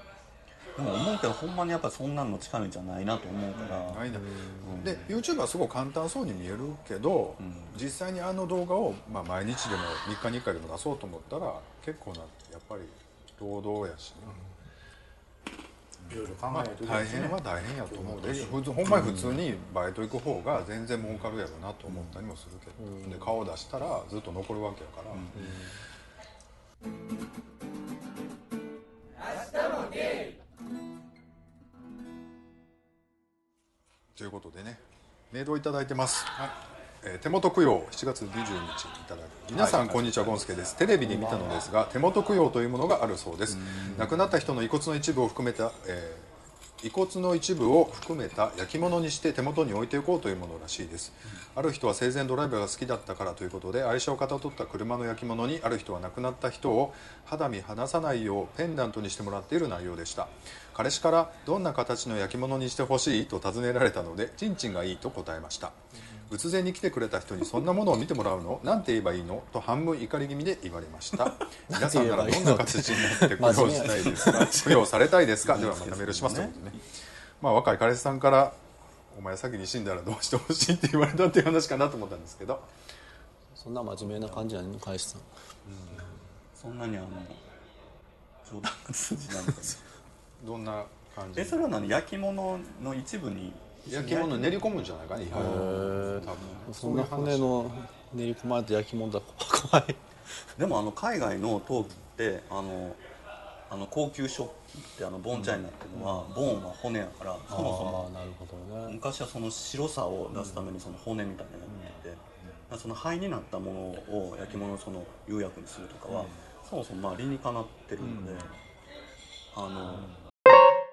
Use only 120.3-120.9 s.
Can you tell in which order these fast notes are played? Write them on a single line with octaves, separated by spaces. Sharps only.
C5 A#5 C#5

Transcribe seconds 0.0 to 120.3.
でも思うけどほんまにやっぱそんなんの近道じゃないなと思うから、ないな。で YouTube はすごい簡単そうに見えるけど、実際にあの動画を、まあ、毎日でも3日に1回でも出そうと思ったら 結構なやっぱり労働やしな、いろいろ考まあえないといけない大変は大変やと思うでほんまに普通にバイト行く方が全然儲かるやろなと思ったりもするけど、で顔出したらずっと残るわけやから、ということでねメールをいただいてます、えー手元供養7月20日い ただき皆さん、こんにちはゴンスケです。テレビで見たのですが手元供養というものがあるそうです。亡くなった人の遺骨の一部を含めた、えー遺骨の一部を含めた焼き物にして手元に置いておこうというものらしいです、ある人は生前ドライブが好きだったからということで愛車をかたどった車の焼き物にある人は亡くなった人を肌身離さないようペンダントにしてもらっている内容でした。彼氏からどんな形の焼き物にしてほしいと尋ねられたのでチンチンがいいと答えました仏前に来てくれた人にそんなものを見てもらうの？なんて言えばいいの？と半分怒り気味で言われました。皆さんならどんな形になって供養したいですか？供養されたいですか？ではまたメールしますということでね。まあ若い彼氏さんからお前先に死んだらどうしてほしいって言われたっていう話かなと思ったんですけど。そんな真面目な感じじゃないの？返しさん。そんなにあの冗談が通じないんですよ。どんな感じ？えそれは何？焼き物の一部に焼き物練り込むんじゃないかね多分。そんな骨の練り込まれた焼き物だ怖い。でもあの海外の陶器ってあのあの高級食器ってあのボンチャイナっていうのは、ボーンは骨やからそもそもなるほどね。昔はその白さを出すためにその骨みたいなのやってて、だからその灰になったものを焼き物のその釉薬にするとかは、そもそもまあ理にかなってるので、あの、